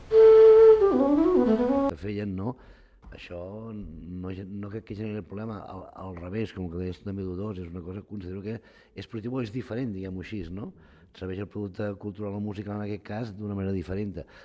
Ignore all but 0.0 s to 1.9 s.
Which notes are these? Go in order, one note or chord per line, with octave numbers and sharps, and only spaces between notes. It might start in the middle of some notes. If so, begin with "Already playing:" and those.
A4
G4
B3
C#4
D4
E4
F#4
B3
A3
B3
C#4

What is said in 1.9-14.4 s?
que feien, no? Això no, no crec que generi problema, al, al revés, com que deies també Dudós, és una cosa que considero que és positiu és diferent, diguem-ho així, no? Serveix el producte cultural o musical en aquest cas d'una manera diferent.